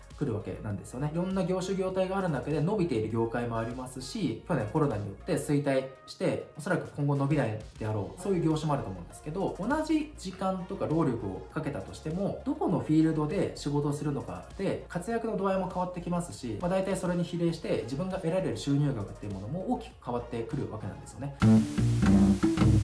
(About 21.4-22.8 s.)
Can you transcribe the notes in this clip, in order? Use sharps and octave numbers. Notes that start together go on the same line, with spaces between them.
A2
D3
A#1
C#2 G2
E4
C2 G#2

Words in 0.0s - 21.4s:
くるわけなんですよね。いろんな業種業態がある中で伸びている業界もありますし、去年コロナによって衰退して、おそらく今後伸びないであろう、そういう業種もあると思うんですけど、同じ時間とか労力をかけたとしても、どこのフィールドで仕事をするのかで、活躍の度合いも変わってきますし、まあ、大体それに比例して自分が得られる収入額っていうものも大きく変わってくるわけなんですよね。